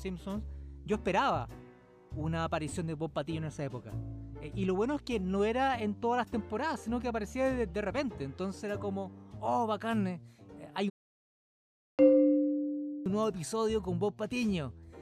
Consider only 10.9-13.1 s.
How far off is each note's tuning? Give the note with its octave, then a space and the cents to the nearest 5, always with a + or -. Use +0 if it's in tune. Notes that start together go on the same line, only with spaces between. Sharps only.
D4 +0 C5 +0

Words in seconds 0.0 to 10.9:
Simpsons. Yo esperaba una aparición de Bob Patiño en esa época. Eh, y lo bueno es que no era en todas las temporadas, sino que aparecía de, repente. Entonces era como, oh, bacán, eh, hay